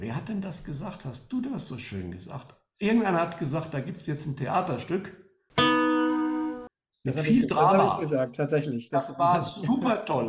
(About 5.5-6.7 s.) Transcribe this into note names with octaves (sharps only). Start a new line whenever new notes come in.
B3 D#4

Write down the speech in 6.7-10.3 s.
mit das viel ich, Drama. Das habe ich gesagt, tatsächlich. Das, das war super toll.